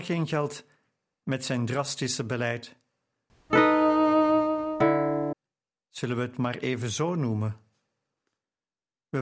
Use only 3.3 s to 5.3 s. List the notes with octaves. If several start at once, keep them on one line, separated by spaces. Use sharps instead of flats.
D#4 A4 B4 D#5
D3 E4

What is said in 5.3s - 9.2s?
Zullen we het maar even zo noemen? We